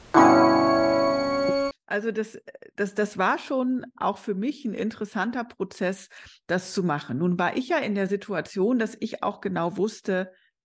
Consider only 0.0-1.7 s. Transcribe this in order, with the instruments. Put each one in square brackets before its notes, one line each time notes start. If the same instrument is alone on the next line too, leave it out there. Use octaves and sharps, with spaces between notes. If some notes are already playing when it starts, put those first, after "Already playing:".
[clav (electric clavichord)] G2 B2 D3 [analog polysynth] C#4 C#7 [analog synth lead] E4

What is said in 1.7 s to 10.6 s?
Also das, das, das war schon auch für mich ein interessanter Prozess, das zu machen. Nun war ich ja in der Situation, dass ich auch genau wusste,